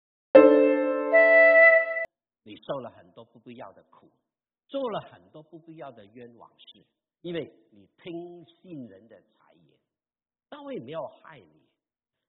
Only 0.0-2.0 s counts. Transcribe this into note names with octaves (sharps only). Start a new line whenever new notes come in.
D4 A4 C5
E5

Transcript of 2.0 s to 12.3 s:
你受了很多不必要的苦，做了很多不必要的冤枉事，因为你听信人的谗言。大卫没有害你，